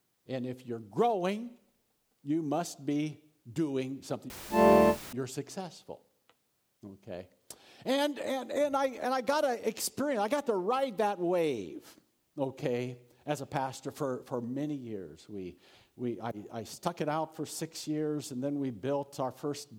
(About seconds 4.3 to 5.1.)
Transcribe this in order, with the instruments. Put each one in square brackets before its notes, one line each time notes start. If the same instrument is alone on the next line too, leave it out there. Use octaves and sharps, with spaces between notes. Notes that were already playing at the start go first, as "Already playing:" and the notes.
[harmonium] D#2 G3 A3 F4 A5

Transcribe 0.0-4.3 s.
and if you're growing, you must be doing something.